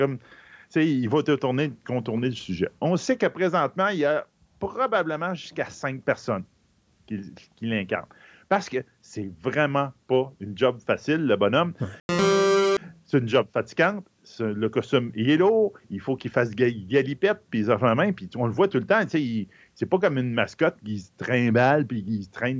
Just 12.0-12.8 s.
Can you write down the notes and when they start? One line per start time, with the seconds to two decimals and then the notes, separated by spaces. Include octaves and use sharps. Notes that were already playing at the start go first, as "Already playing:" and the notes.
12.09 F3
12.19 G3